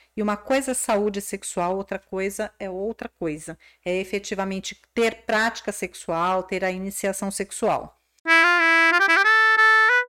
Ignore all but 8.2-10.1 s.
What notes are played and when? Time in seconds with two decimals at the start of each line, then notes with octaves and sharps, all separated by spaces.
8.28 E4
8.44 F4
8.60 E4
8.92 F4
9.00 G4
9.08 E4
9.17 G4
9.24 A4
9.57 A4
9.90 B4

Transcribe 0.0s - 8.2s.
E uma coisa é saúde sexual, outra coisa é outra coisa. É efetivamente ter prática sexual, ter a iniciação sexual.